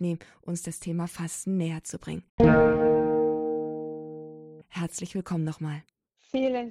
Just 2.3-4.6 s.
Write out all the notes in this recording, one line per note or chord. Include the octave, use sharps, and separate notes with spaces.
D#3 A#3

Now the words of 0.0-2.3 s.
nehmen, uns das Thema Fasten näher zu bringen.